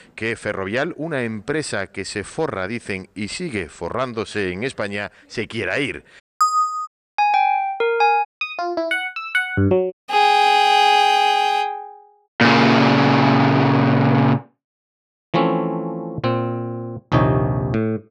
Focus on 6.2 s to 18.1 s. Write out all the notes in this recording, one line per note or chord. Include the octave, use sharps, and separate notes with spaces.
D#6
G#5
G5
A#4
G#5
D#6
F4
E4
F#5
E6
F#5
G2
F#3
G#4 G5
A#2 C#3
E3 F3 A3 C4 C#4
A#2 C4
A#1 D#2 C3 D#4 C#5
A2